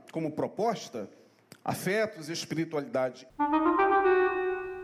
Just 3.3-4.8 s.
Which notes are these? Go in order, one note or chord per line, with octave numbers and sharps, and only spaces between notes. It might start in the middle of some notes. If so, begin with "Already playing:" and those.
D4
D#4
F4
G4
G4
F#4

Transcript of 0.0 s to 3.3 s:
como proposta, afetos, espiritualidade